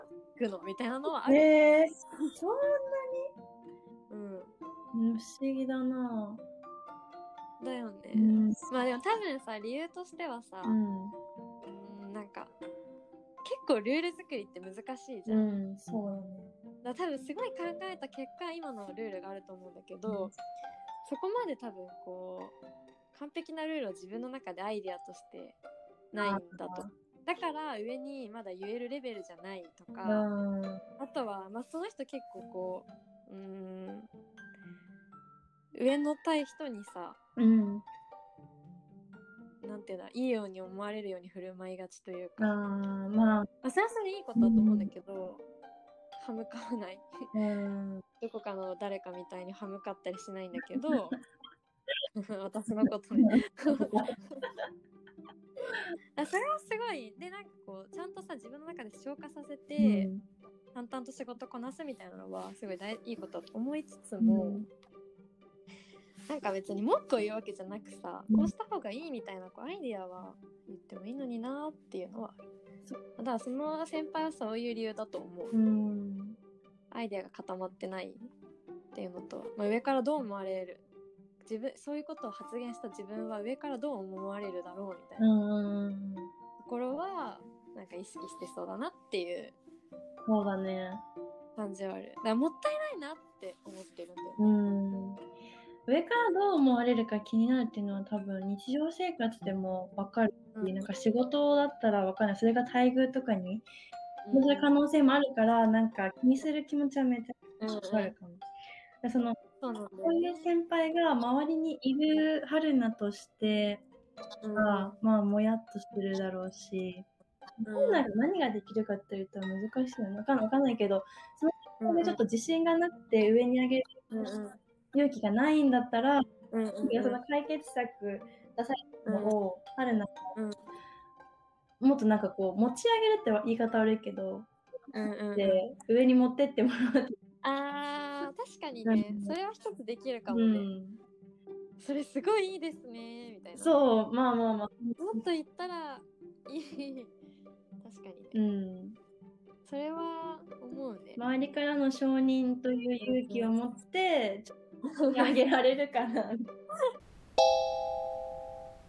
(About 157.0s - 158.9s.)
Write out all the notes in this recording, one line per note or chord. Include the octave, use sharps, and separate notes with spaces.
C5 E5 G5 G#5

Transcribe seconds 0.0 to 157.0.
聞くのみたいなのはある、えー、そうん、んな不思議だな。だよね、うん。まあでも多分さ理由としてはさ、うん。うん、なんか結構ルール作りって難しいじゃん、うん、そうだね。だ多分すごい考えた結果今のルールがあると思うんだけど、そこまで多分こう完璧なルールは自分の中でアイディアとしてないんだとだから上にまだ言えるレベルじゃないとか、うん。あとは、まあ、その人結構こううーん上のたい人にさうん。なんていうんだいいように思われるように振る舞いがちというあか、あ、まあ、まあ、それはそれでいいことだと思うんだけど、歯向かわない。うん。どこかの誰かみたいに歯向かったりしないんだけど私のことね。あそれはすごい。でなんかこうちゃんとさ自分の中で消化させて、淡々と仕事こなすみたいなのはすごい大いいことだと思いつつも、うん。なんか別に文句を言うわけじゃなくさ、うん。こうした方がいいみたいなこうアイディアは言ってもいいのになっていうのはあるそだからその先輩はそういう理由だと思う、うん。アイデアが固まってないっていうのと、まあ、上からどう思われる？自分そういうことを発言した自分は上からどう思われるだろうみたいなうん。ところはなんか意識してそうだなっていうそうだね。感じはあるだからもったいないなって思ってるんだようん。上からどう思われるか気になるっていうのは多分日常生活でもわかるし、なんか仕事だったらわかんない。それが待遇とかにうん。する可能性もあるから、なんか気にする気持ちはめっちゃわかるかも。でその、そうなんだこういう先輩が周りにいる春菜としてうん。は、まあ、もやっとするだろうし、うん。本来何ができるかって言ったら難しいよね。わかんないわかんないけど、それでちょっと自信がなくて上に上げるうんうん。勇気がないんだったら、うんうんいやその解決策出されたのを、春菜がうんもっとなんかこう、持ち上げるって言い方悪いけど、うんうんうんで、上に持ってってもらう。あー 確かにねうんそれは一つできるかもうね、ん。それすごいいいですねみたいなそう、まあまあまあ。もっと言ったらいい確かにね、うん。それは思うね、周りからの承認という勇気を持って、ちょっと上げられるかな。